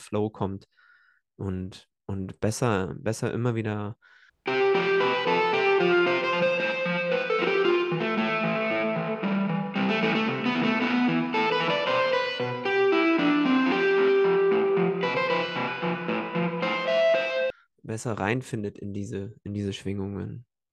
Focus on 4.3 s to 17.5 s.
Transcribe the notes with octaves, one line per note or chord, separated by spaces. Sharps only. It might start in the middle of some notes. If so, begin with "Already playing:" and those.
C3 G4
F3 G4
C3 B4
F3 A4
C3 G4
F3 F4
C3 C5
C5
F3
C5
A2 C5
F3
A2 B4
A4
F3 F4
G4
A2 F4
E3
A3
A2 A3
E3
A2
E3
A2 G3
E3
C3 G3
A3
E3 A3
A3
C3
B3
E3
A3
A2 B3
E3
A2 A4
B4
E3
D5
B2 C5
B4
B2
G4
A2 E4
F3 D4
A2 C4
F4
F3 G4
A2
F3
A2
F3
C3 B4
C5
F3 B4
C3
F3
A2
F3
A2 C5
F3 E5
A2 C5